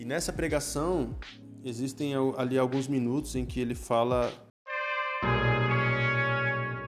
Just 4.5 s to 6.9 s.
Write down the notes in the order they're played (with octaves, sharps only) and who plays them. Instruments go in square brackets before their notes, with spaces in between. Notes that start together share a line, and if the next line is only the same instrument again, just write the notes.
[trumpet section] C5 D5
[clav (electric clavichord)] B1 A#2 G3 [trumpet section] G#4
[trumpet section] C#4 C#5